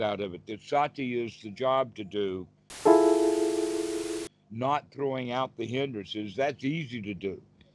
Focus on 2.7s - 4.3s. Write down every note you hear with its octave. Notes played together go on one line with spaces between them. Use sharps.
E4 F4 G#4 A4